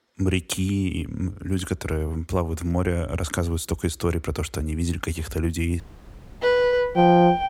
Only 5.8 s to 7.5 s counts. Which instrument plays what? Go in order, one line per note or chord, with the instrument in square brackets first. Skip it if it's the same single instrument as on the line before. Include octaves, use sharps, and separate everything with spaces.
[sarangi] B4
[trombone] F3 [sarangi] G5